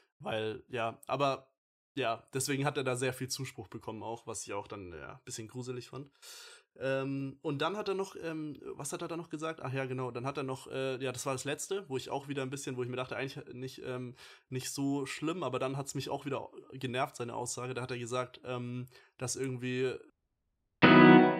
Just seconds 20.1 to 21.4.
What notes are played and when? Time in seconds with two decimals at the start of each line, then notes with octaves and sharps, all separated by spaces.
20.83 D#3 F#3 B3 E4